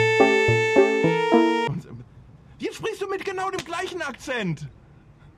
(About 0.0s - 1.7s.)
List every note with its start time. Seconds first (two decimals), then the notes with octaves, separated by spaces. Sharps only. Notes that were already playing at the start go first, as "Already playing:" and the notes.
Already playing: A#2 A4
0.20 A3 C#4 G4
0.48 A#2
0.76 A3 C#4 G4
1.04 E3 A#4
1.32 A#3 E4